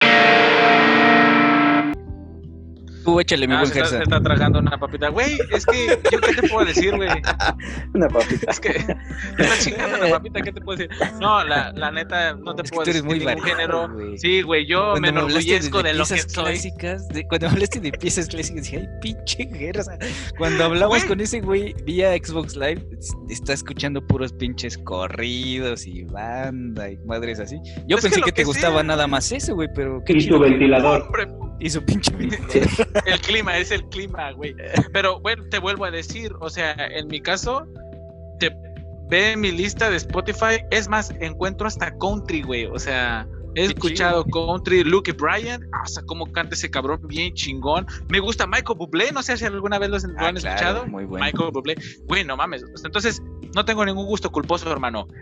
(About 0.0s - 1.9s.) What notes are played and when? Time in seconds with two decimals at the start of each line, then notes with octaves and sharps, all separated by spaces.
0.03 D3 A#3